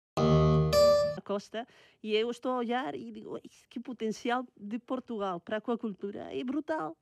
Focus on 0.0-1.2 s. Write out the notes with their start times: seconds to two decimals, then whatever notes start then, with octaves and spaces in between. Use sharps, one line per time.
0.17 D#2
0.73 D5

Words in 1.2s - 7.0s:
a costa e eu estou a olhar e digo, que potencial de Portugal para a aquacultura é brutal.